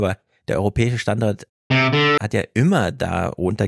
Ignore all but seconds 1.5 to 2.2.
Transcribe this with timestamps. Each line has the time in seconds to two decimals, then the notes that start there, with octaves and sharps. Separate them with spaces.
1.71 C3
1.93 D3